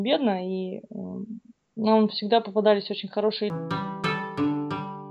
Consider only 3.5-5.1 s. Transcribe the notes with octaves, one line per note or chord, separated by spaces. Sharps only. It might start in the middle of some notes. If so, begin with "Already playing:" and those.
Already playing: C#3 E3
G3
G3 A4
D3
G3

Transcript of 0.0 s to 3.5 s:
бедно, и эм, нам всегда попадались очень хорошие